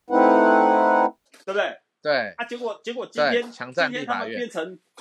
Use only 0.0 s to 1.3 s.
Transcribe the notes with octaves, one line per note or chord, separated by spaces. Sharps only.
A3 C4 D#4 E4 B4 F#5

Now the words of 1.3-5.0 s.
对不对？对，啊，结果结果今天强占今天他们变成，